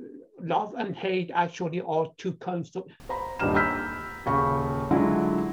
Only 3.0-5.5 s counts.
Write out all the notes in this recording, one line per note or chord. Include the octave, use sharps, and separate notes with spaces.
C5 A#5 B5
D#1 G2 G3 D#4 F6 E7
A#5 B5 E6 F6 G6 B6
D#1 C#3 C#6
D3 F#3 G#3 E4 F4